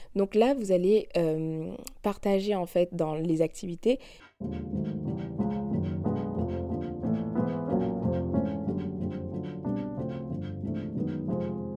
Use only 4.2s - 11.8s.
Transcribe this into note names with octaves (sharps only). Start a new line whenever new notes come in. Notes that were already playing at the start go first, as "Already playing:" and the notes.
E1 D#2 D3 F3
G#2 D#3 F#3 A3
E2 C#3 E3 G3
C#2 C#3 F3 G#3
F#1 F#2 D#3
B1 B2 G#3 B3 D4
F1 F2 C3 F3
D#2 D3 F3
A#1 A2 E3 A3
G#2 E3 G#3 B3 E4
B1 A#2 F#3 A#3 C#4
F1 F2 C3 F3
G#2 E3 A3 C#4
F#1 F#2 D3 G3
F#1 F2 D3 G3 C4
F#2 D3 F3
C2 B2 G3 B3 D4
D2 C#3 F3 A3 C4
G1 F2 D3 F3
C#2 C3 E3 A3 D4
F#2 D#3 G#3 B3 D#4
F2 C3 F3 G#3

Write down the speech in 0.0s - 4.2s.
Donc là vous allez euh, partager en fait dans les activités